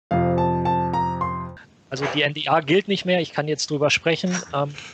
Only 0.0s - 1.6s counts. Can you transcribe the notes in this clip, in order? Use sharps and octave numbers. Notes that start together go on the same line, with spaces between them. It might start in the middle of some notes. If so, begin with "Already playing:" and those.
F2 C3 F3 F5
A5
A5
A#5
C6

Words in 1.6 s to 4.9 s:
also die NDA gilt nicht mehr, ich kann jetzt drüber sprechen. Ähm,